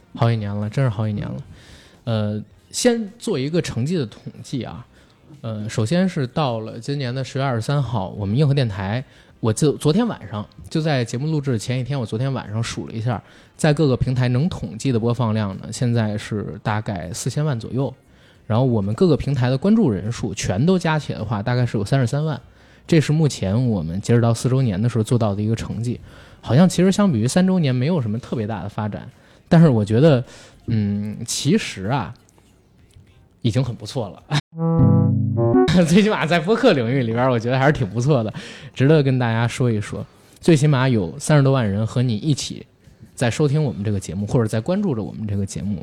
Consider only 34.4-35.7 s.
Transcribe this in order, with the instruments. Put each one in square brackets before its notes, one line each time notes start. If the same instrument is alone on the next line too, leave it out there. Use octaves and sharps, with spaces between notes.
[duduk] E3
[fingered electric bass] G#2 C3
[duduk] A#2
[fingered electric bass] C4 [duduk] F#4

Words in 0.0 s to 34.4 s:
好几年了，真是好几年了。呃，先做一个成绩的统计啊。呃，首先是到了今年的十月二十三号，我们硬核电台，我就昨天晚上就在节目录制前一天，我昨天晚上数了一下，在各个平台能统计的播放量呢，现在是大概四千万左右。然后我们各个平台的关注人数全都加起来的话，大概是有三十三万。这是目前我们截止到四周年的时候做到的一个成绩。好像其实相比于三周年没有什么特别大的发展，但是我觉得，嗯，其实啊，已经很不错了。